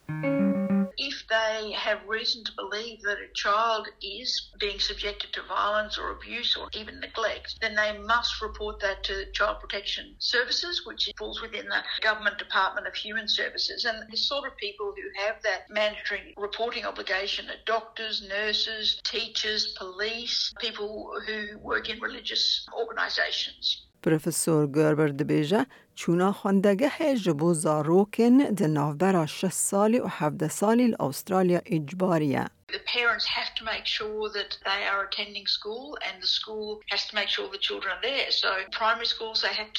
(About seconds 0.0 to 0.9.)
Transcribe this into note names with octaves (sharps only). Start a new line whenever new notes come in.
D#3
C#4 C#5
G3
G3
G3